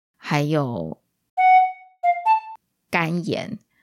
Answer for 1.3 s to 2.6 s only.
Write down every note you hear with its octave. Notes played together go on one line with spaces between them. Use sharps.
F#5
F5
A5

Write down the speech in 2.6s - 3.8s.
肝炎